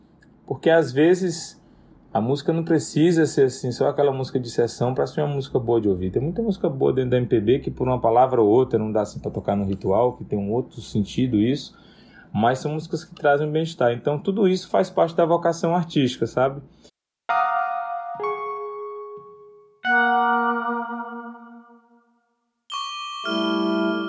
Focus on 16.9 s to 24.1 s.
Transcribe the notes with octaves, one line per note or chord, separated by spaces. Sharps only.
F5 F#5 A#5 D6 D#6 F6
G#4 C#6
A#3 F#5
C#6 D6 G7
G3 A3 E4 F6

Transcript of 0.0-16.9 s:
Porque às vezes a música não precisa ser assim, só aquela música de sessão para ser uma música boa de ouvir. Tem muita música boa dentro da MPB que por uma palavra ou outra não dá assim para tocar no ritual, que tem um outro sentido isso, mas são músicas que trazem bem-estar. Então tudo isso faz parte da vocação artística, sabe?